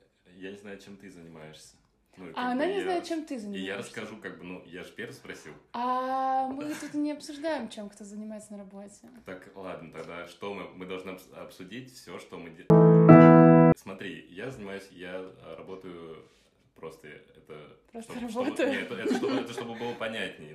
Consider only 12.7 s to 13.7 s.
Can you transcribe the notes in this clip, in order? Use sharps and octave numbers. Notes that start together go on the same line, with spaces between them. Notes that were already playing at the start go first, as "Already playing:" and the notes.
Already playing: E3 A3 D#4
E3 B3 E4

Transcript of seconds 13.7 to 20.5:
Смотри, я занимаюсь, я а, работаю просто это... Просто чтобы- работаю. чтобы- нет, это, это чтобы, это чтобы было понятнее.